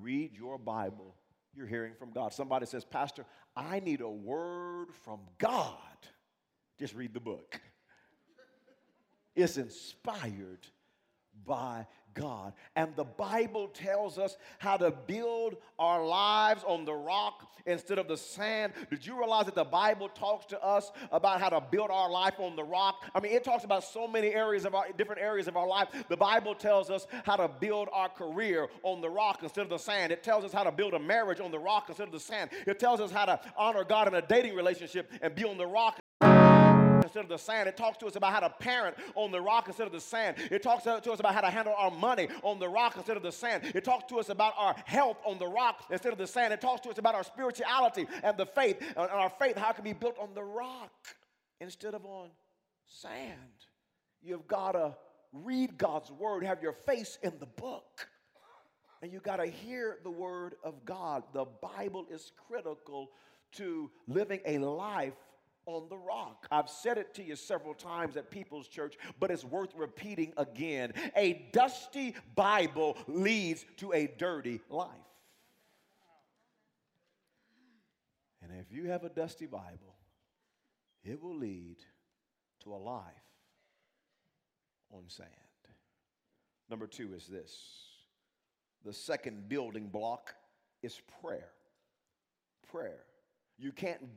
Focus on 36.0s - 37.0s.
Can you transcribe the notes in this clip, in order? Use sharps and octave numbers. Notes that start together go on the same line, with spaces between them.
F#2 A2 C#3 D#4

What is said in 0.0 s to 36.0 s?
read your Bible, you're hearing from God. Somebody says, Pastor, I need a word from God. Just read the book. It's inspired by God. And the Bible tells us how to build our lives on the rock instead of the sand. Did you realize that the Bible talks to us about how to build our life on the rock? I mean, it talks about so many areas of our different areas of our life. The Bible tells us how to build our career on the rock instead of the sand. It tells us how to build a marriage on the rock instead of the sand. It tells us how to honor God in a dating relationship and be on the rock